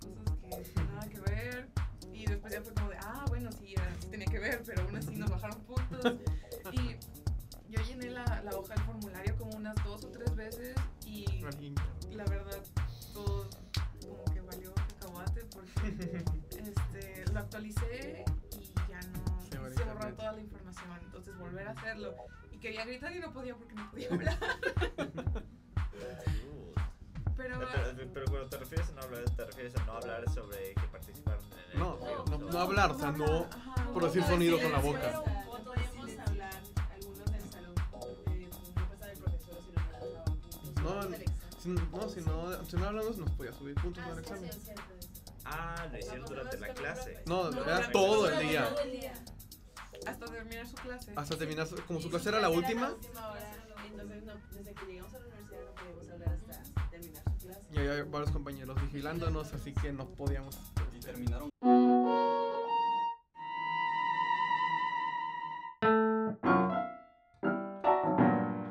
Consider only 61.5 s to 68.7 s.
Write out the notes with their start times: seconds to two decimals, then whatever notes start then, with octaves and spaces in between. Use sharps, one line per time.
61.63 B3 F#4
62.03 A#4 C#5
62.65 A#5
63.39 A#5 B5
65.82 A3
66.43 C2 F#2 F4 C#6 F6
66.70 E5 F5
67.43 G3 E4 F6
67.84 F#4 D5 E5 A5 A#5 D6
68.03 G#1 F#3
68.18 G2 A#2 F#3 A#3 B3